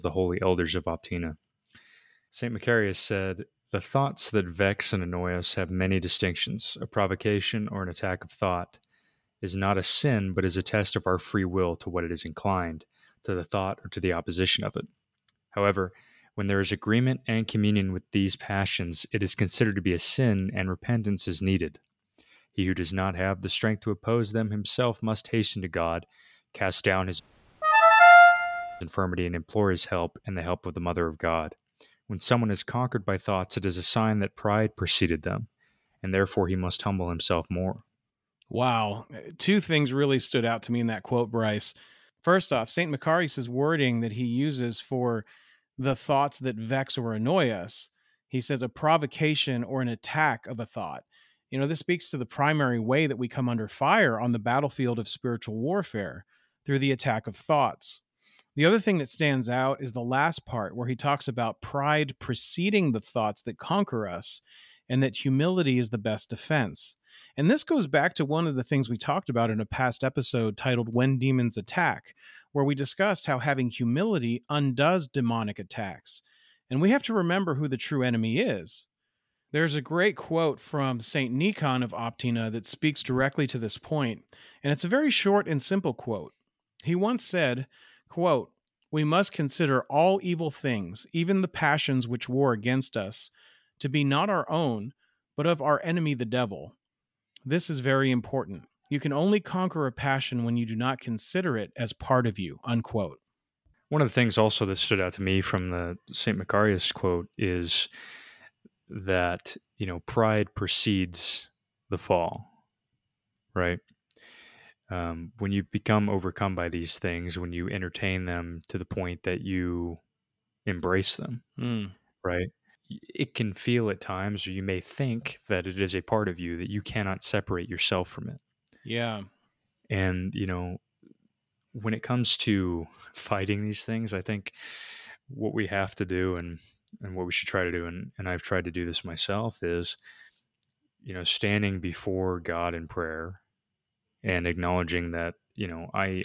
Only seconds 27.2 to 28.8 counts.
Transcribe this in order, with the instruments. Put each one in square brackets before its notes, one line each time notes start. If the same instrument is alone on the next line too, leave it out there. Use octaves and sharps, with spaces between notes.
[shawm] D#5
A5
E5
A5
F5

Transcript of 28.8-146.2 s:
infirmity, and implore his help and the help of the Mother of God. When someone is conquered by thoughts, it is a sign that pride preceded them, and therefore he must humble himself more. Wow. Two things really stood out to me in that quote, Bryce. First off, St. Macarius' wording that he uses for the thoughts that vex or annoy us. he says a provocation or an attack of a thought. You know, this speaks to the primary way that we come under fire on the battlefield of spiritual warfare through the attack of thoughts. The other thing that stands out is the last part where he talks about pride preceding the thoughts that conquer us and that humility is the best defense. And this goes back to one of the things we talked about in a past episode titled When Demons Attack, where we discussed how having humility undoes demonic attacks. And we have to remember who the true enemy is. There's a great quote from St. Nikon of Optina that speaks directly to this point, and it's a very short and simple quote. He once said, quote, We must consider all evil things, even the passions which war against us, to be not our own, but of our enemy the devil. This is very important. You can only conquer a passion when you do not consider it as part of you. Unquote. One of the things also that stood out to me from the St. Macarius quote is that, you know, pride precedes the fall, right? Um, when you become overcome by these things, when you entertain them to the point that you embrace them, Mm. right? It can feel at times, or you may think that it is a part of you that you cannot separate yourself from it. Yeah. And, you know, when it comes to fighting these things, I think what we have to do and, and what we should try to do, and, and I've tried to do this myself, is, you know, standing before God in prayer and acknowledging that, you know, I,